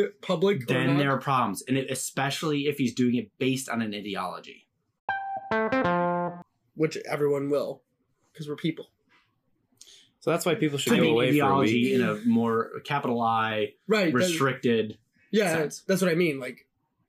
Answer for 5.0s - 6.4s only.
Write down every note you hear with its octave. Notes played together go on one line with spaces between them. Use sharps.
G5
A3
C4
F3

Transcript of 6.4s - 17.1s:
which everyone will, because we're people. So that's why people should I go mean, away for a ideology week. in a more capital I Right. that- restricted. yeah, sense. that's what I mean. Like,